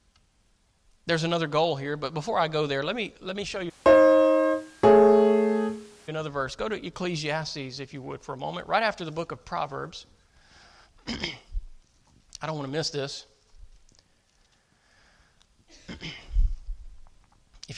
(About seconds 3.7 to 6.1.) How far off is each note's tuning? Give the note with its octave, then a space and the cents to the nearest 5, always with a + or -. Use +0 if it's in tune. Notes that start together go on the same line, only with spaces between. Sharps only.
D#4 +15 C5 +35
A3 +0 G#4 +0 C#5 +0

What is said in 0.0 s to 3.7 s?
There's another goal here, but before I go there, let me, let me show you